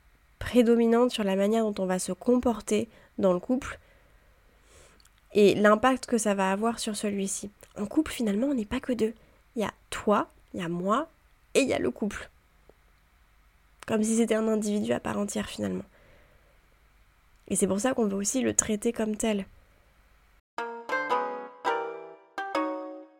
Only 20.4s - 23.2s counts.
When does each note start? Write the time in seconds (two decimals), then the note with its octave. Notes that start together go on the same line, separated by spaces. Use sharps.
20.58 A#3
20.89 D3 C5
21.10 F#3 G#3 B3 C#4
21.65 E3 G4 A#4 D5
22.38 G4
22.55 D#4 F#4 C#5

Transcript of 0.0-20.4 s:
prédominante sur la manière dont on va se comporter dans le couple et l'impact que ça va avoir sur celui-ci. En couple, finalement, on n'est pas que deux. Il y a toi, il y a moi et il y a le couple. Comme si c'était un individu à part entière finalement. Et c'est pour ça qu'on veut aussi le traiter comme tel.